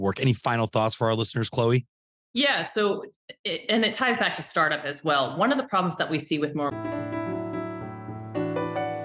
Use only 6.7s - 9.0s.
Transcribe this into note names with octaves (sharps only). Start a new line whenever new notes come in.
A2 E4
E4
D4
A2
E4
F#3
E4
F#3 E4
A2
A2
E3 D4 F#4
B4 D5
E3
D5 F#5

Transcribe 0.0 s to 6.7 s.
work. Any final thoughts for our listeners chloe yeah. So, it, and it ties back to startup as well. One of the problems that we see with more